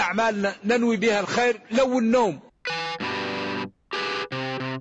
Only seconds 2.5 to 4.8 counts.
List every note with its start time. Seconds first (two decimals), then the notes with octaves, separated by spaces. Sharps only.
2.67 B4 G#5
3.00 G2 B2 G3
3.93 G4 G#4 B4
4.32 C3
4.60 C3